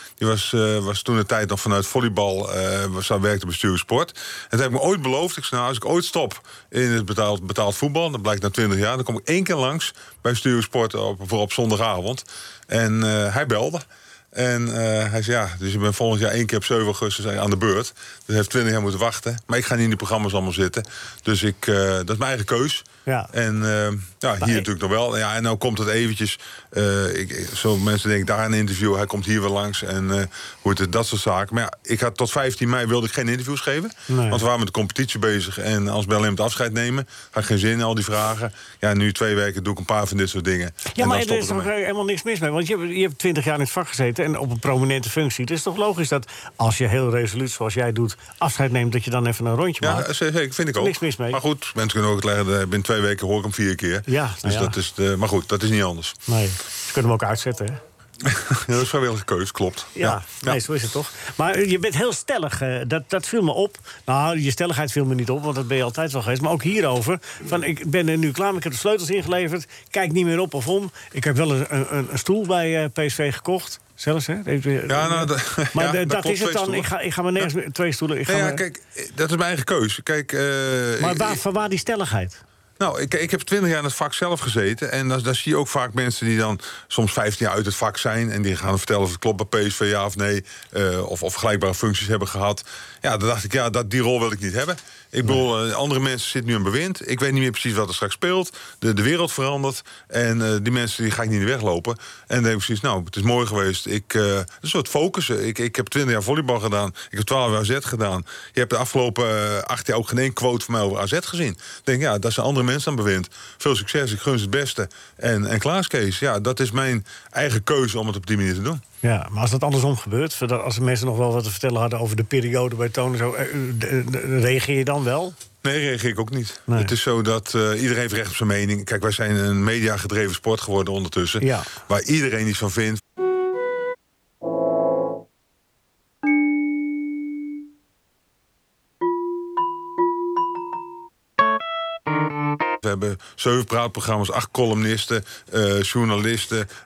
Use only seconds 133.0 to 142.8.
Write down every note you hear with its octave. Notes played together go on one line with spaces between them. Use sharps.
F#4
B4
A2 E3 F3 C4 C#4 E4
D4 C#7
F4
B5
F4
B5
A#5
A#5
A3 C#5
E5
D3 D#3 A#4
D3 A4
D#4 F4 A#4 C5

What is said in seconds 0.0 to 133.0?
Die was, was toen de tijd nog vanuit volleybal... werkte bij Stuur Sport. En toen heb ik me ooit beloofd... Ik zei, nou, als ik ooit stop in het betaald, betaald voetbal... dan blijkt na 20 jaar... dan kom ik één keer langs bij Stuur Sport op, voor op zondagavond. En eh, hij belde. En eh, hij zei, ja, dus je bent volgend jaar één keer op 7 augustus aan de beurt. Dus heeft 20 jaar moeten wachten. Maar ik ga niet in die programma's allemaal zitten. Dus ik, eh, dat is mijn eigen keus. Ja. En eh, ja, hier natuurlijk nog wel. Ja, en nou komt het eventjes. ik, ik- zo mensen denken daar een interview. Hij komt hier weer langs. En hoe het, dat soort zaken. Maar ja, ik had tot 15 mei wilde ik geen interviews geven. Nee. Want we waren met de competitie bezig. En als we alleen met afscheid nemen, had ik geen zin in al die vragen. Ja, nu twee weken doe ik een paar van dit soort dingen. Ja, En maar er is ik ermee. helemaal niks mis mee. Want je hebt, je hebt 20 jaar in het vak gezeten en op een prominente functie. Het is toch logisch dat als je heel resoluut, zoals jij doet, afscheid neemt, dat je dan even een rondje Ja, maakt. zeker, vind ik ook. Niks mis mee. Maar goed, mensen kunnen ook uitleggen, eh, binnen twee weken hoor ik hem vier keer. Ja, dus nou ja. dat is de, maar goed, dat is niet anders. Nee, ze kunnen hem ook uitzetten, hè? Ja, dat is vrijwillige keuze, klopt. Ja, nee, zo is het toch. Maar je bent heel stellig, eh, dat, dat viel me op. Nou, je stelligheid viel me niet op, want dat ben je altijd wel geweest. Maar ook hierover, van ik ben er nu klaar, ik heb de sleutels ingeleverd... kijk niet meer op of om. Ik heb wel een, een, een stoel bij eh, PSV gekocht, zelfs, hè? Ja, nou, maar ja, dat is het dan. Ik ga, ik ga maar nergens meer... Twee stoelen. Ik ga ja, kijk, dat is mijn eigen keuze. Kijk, eh, maar waar, van waar die stelligheid? Nou, ik, ik heb twintig jaar in het vak zelf gezeten. En daar, daar zie je ook vaak mensen die dan soms 15 jaar uit het vak zijn. En die gaan vertellen of het klopt bij PSV ja of nee. eh, of, of vergelijkbare functies hebben gehad. Ja, dan dacht ik, ja, dat, die rol wil ik niet hebben. Ik bedoel, eh, andere mensen zitten nu in bewind. Ik weet niet meer precies wat er straks speelt. De, de wereld verandert. En eh, die mensen die ga ik niet in de weg lopen. En denk ik precies, nou, het is mooi geweest. Ik, eh, een soort focussen. Ik, ik heb 20 jaar volleybal gedaan. Ik heb 12 jaar AZ gedaan. Je hebt de afgelopen acht jaar ook geen één quote van mij over AZ gezien. Denk, ja, dat zijn andere mensen aan bewind. Veel succes, ik gun het beste. En, en Klaas Kees, ja, dat is mijn eigen keuze om het op die manier te doen. Ja, maar als dat andersom gebeurt, als de mensen nog wel wat te vertellen hadden over de periode bij Toon, en zo, eh, reageer je dan wel? Nee, reageer ik ook niet. Nee. Het is zo dat eh, iedereen heeft recht op zijn mening. Kijk, wij zijn een mediagedreven sport geworden ondertussen. Ja. Waar iedereen iets van vindt.